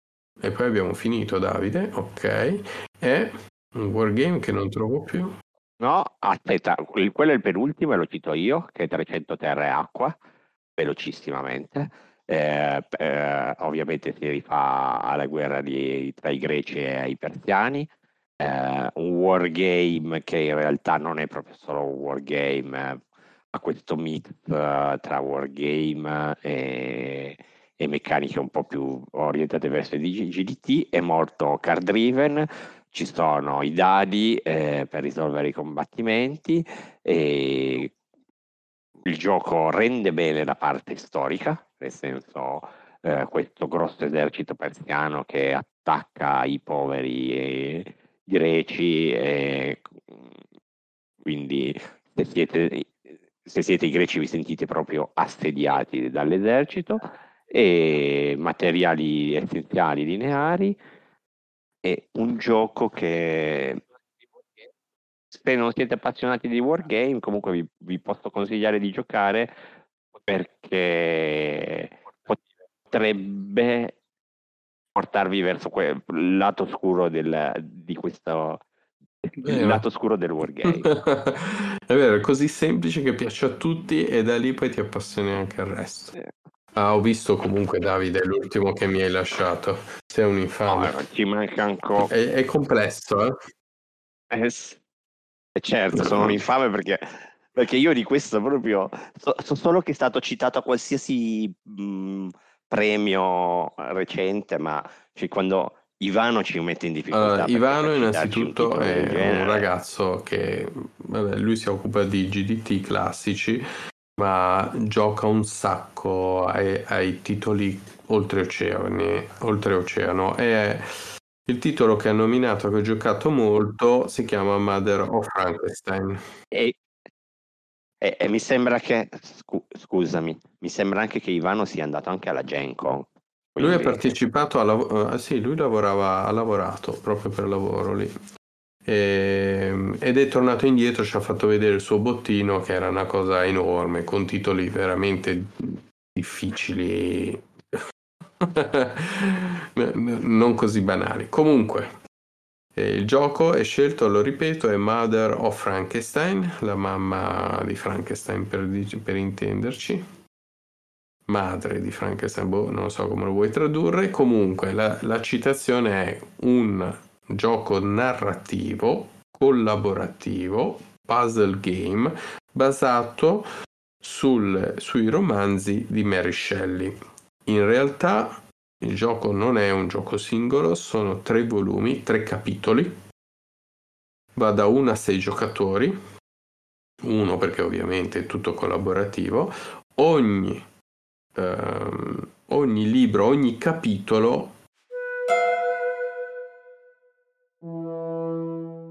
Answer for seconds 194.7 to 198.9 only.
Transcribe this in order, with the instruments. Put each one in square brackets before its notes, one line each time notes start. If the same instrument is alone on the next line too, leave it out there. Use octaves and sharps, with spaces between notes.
[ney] B4
[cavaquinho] E5 F5
[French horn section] E3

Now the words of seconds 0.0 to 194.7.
e poi abbiamo finito Davide, ok, è un wargame che non trovo più. No, aspetta, quello è il penultimo e lo cito io, che è 300 terra e acqua, velocissimamente. Eh, eh, ovviamente si rifà alla guerra di, tra i greci e i persiani, eh, un wargame che in realtà non è proprio solo un wargame, eh, ha questo mix uh, tra wargame e, e, meccaniche un po' più orientate verso il GDT, è molto card driven, ci sono i dadi eh, per risolvere i combattimenti e il gioco rende bene la parte storica, nel senso eh, questo grosso esercito persiano che attacca i poveri greci e quindi se siete, se siete i greci vi sentite proprio assediati dall'esercito e materiali essenziali lineari e un gioco che se non siete appassionati di wargame comunque vi, vi posso consigliare di giocare perché potrebbe portarvi verso quel lato oscuro del, di questo il lato oscuro del wargame. È vero, è così semplice che piace a tutti e da lì poi ti appassioni anche al resto. Ah, ho visto comunque Davide l'ultimo che mi hai lasciato. Sei un infame. No, ci manca ancora. È, è complesso eh? eh, certo sono un infame perché perché io di questo proprio so, so solo che è stato citato a qualsiasi mh, premio recente, ma cioè, quando Ivano ci mette in difficoltà. Uh, Ivano innanzitutto un è un ragazzo che vabbè, lui si occupa di GDT classici, ma gioca un sacco ai, ai titoli oltreoceani, oltreoceano e il titolo che ha nominato, che ho giocato molto, si chiama Mother of Frankenstein. E e, e mi sembra che, scu- scusami, mi sembra anche che Ivano sia andato anche alla Gen Con. Lui ha partecipato, a lav- uh, sì, lui lavorava, ha lavorato proprio per lavoro lì. E, ehm, ed è tornato indietro, ci ha fatto vedere il suo bottino che era una cosa enorme, con titoli veramente difficili, non così banali. Comunque, il gioco è scelto, lo ripeto, è Mother of Frankenstein, la mamma di Frankenstein per, per intenderci. Madre di Frankenstein, boh, non so come lo vuoi tradurre. Comunque la, la citazione è un gioco narrativo, collaborativo, puzzle game, basato sul, sui romanzi di Mary Shelley. In realtà il gioco non è un gioco singolo, sono tre volumi, tre capitoli. Va da 1 a 6 giocatori, uno perché ovviamente è tutto collaborativo. Ogni, ehm, ogni libro, ogni capitolo